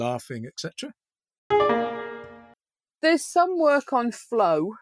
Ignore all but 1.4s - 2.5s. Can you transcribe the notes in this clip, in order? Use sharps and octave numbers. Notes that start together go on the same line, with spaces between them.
G#4
D5
A#3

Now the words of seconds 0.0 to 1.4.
laughing, etc.?